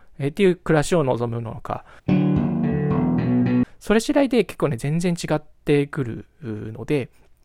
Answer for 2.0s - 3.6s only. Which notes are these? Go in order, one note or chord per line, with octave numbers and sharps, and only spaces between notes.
D3 F#3
D#2
D3
E1
B2
B2